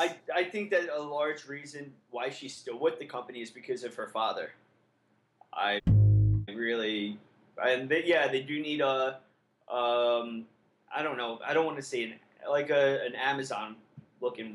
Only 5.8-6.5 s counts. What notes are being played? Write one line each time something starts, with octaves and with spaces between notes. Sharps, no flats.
G#1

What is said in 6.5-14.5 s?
really, and they, yeah, they do need a, um, I don't know, I don't want to say an like a an Amazon looking